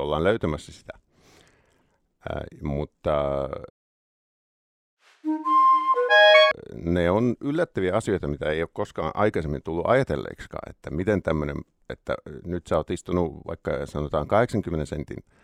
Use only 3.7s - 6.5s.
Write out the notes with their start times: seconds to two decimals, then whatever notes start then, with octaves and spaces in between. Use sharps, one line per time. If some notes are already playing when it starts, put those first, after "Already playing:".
5.25 D#4
5.44 C6
5.95 B4
6.10 D#5 G#5
6.34 C#6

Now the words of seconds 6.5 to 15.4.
ne on yllättäviä asioita, mitä ei ole koskaan aikaisemmin tullut ajatelleeksikaan, että miten tämmöinen, että nyt sä oot istunut vaikka sanotaan 80 sentin